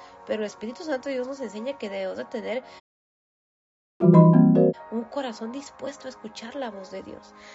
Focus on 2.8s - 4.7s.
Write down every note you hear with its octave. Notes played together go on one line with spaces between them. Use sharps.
E3 F3 G3 F4 F#4
E3 D#4 D#5 B5 C6
G3 A#3 C4
F#4 A#4 C5 D5 F5